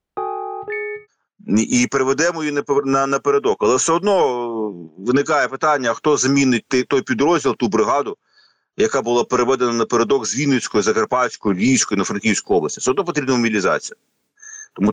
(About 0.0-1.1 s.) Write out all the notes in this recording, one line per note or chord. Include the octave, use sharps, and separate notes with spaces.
F#4 A4 G5 G#5 D#6
G#4 A6 C#7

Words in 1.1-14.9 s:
І переведемо її напередок. Але все одно виникає питання: хто замінить той підрозділ, ту бригаду, яка була переведена напередок з Вінницької, Закарпатської, Львівської на Франківську області. Все одно потрібна мобілізація. Тому